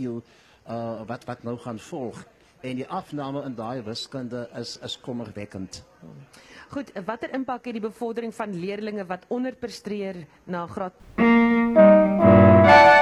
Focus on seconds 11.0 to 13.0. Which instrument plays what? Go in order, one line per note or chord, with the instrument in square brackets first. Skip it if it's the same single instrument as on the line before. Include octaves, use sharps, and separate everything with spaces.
[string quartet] A#3
[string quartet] G3 [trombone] D#4
[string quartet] G2 A#2 [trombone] E4
[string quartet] D5 F#5 A5